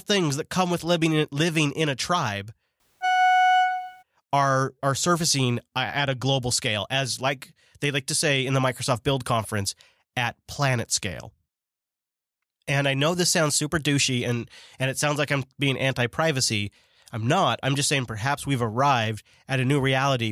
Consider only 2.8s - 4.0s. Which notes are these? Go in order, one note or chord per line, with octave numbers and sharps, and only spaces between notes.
F#5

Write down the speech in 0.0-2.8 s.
things that come with living in, living in a tribe